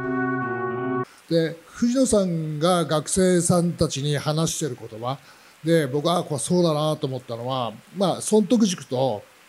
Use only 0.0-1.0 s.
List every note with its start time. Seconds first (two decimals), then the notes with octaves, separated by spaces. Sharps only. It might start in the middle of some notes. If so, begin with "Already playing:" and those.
Already playing: C3 F#4
0.41 A#2 F#4
0.70 A#2
0.77 C3